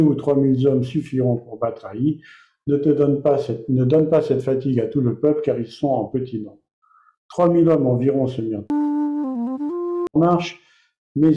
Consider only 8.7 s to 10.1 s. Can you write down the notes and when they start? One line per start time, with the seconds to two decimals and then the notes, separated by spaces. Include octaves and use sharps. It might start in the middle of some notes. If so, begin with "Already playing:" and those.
Already playing: D4
9.24 C4
9.35 A#3
9.47 C4
9.58 D4
9.70 F4